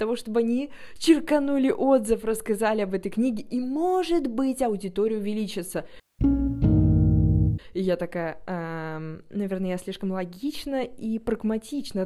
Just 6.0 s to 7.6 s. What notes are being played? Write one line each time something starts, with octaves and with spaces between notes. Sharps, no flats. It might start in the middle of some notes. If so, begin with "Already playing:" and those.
A#1 C#4
A#1 F#2 A2 D#3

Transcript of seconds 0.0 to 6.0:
того, чтобы они черканули отзыв, рассказали об этой книге, и, может быть, аудитория увеличится.